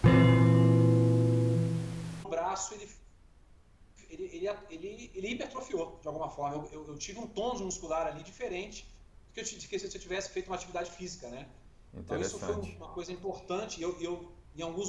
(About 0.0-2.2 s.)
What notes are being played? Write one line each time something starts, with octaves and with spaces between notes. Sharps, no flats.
A#2 E3 C4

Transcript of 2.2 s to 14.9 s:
braço, ele, ele, ele, ele, ele hipertrofiou de alguma forma. Eu, eu, eu, tive um tônus muscular ali diferente do que, eu, que se eu tivesse feito uma atividade física, né? Então isso foi uma coisa importante e eu, eu, em alguns